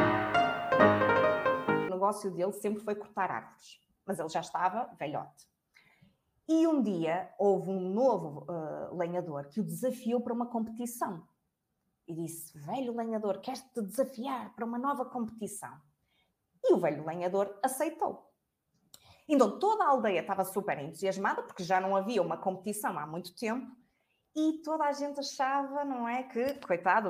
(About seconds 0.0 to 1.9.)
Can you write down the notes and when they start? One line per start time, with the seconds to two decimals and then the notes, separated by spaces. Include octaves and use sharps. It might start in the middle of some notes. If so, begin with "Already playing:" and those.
Already playing: A#1 G#2 F3 D#5
0.34 F5
0.72 C5
0.79 G#1 G#2 G#3 D#5
1.01 C5
1.09 A#4
1.16 C5
1.23 D#5
1.46 C5
1.68 D#3 G#3 A#4